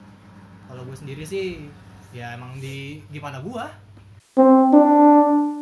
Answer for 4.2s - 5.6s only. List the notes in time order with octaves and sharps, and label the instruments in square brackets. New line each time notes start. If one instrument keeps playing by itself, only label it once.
[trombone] C4
D4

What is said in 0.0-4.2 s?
Kalau gue sendiri sih ya emang di gimana gua.